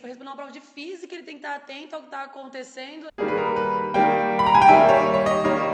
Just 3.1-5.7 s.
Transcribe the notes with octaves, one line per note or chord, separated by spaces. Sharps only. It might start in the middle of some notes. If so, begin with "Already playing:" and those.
D#3 G3 A#3 G#4
B4
A#4
B4
D#3 G3 A#3 G5
B5
A#5
G#5
G5
D#3 G3 A#3 E5
C#5
C#5
D#5
D#3 G3 A#3 C#5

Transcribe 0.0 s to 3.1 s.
Para responder uma prova de física, ele tem que estar atento ao que está acontecendo